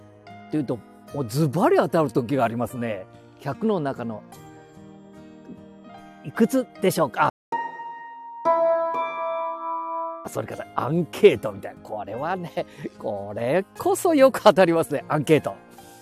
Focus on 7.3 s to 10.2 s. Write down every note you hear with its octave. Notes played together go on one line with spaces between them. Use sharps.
A#5
E4
D6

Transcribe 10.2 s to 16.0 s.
あ、それからアンケートみたいな。これはね、これこそよく当たりますね、アンケート。